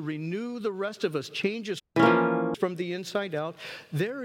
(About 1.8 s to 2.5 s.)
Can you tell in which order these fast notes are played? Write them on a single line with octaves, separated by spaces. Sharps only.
E3 C#4 A#3 F3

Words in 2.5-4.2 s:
from the inside out, there